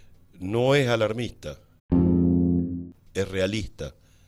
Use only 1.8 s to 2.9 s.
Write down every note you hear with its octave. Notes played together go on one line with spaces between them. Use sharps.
F2 G#2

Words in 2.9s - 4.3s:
es realista.